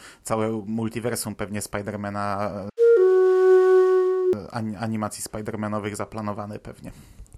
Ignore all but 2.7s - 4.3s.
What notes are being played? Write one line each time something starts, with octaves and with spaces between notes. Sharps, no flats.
A#4
F#4